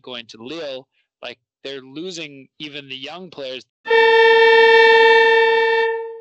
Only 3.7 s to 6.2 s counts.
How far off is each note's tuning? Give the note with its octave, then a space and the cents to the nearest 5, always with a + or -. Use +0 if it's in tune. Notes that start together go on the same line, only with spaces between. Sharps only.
A#4 -40 A5 +25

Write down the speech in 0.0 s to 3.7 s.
going to Lille. Like they're losing even the young players